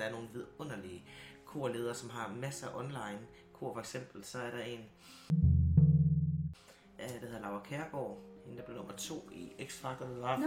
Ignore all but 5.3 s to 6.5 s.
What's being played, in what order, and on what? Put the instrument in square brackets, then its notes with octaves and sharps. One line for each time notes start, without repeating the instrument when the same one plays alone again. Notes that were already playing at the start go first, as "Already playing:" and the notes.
Already playing: [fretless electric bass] D#3 F3
E2 C3
D3 E3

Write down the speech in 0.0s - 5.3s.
Der er nogle vidunderlige korledere, som har masser af online kor. For eksempel, så er der en,